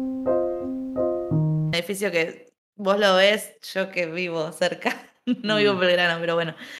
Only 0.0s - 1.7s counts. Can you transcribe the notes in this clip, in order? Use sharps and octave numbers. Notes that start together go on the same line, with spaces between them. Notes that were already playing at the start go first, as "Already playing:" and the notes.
Already playing: C4
F4 C5 D#5
C4
F4 C5 D#5
D#3